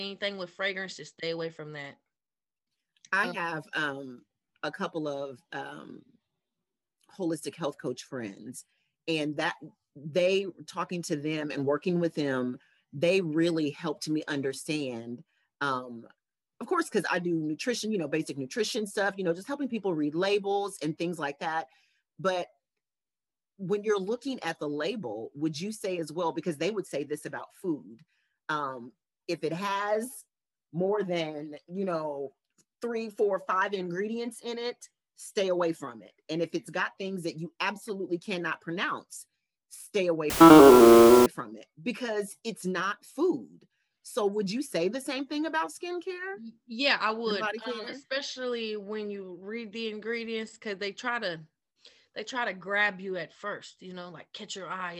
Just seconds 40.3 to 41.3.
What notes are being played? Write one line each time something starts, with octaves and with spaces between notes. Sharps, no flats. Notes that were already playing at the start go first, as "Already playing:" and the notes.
E3
D#3
C#3
B2
A#2
B2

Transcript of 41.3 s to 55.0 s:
from it because it's not food. So would you say the same thing about skincare? Yeah, I would. Um, especially when you read the ingredients cuz they try to they try to grab you at first, you know, like catch your eye